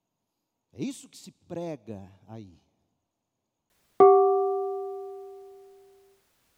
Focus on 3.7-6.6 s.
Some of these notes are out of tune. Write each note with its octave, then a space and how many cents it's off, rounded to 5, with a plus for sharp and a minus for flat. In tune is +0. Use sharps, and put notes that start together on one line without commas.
G4 +0 F#5 -15 D6 +0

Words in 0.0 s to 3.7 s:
É isso que se prega aí.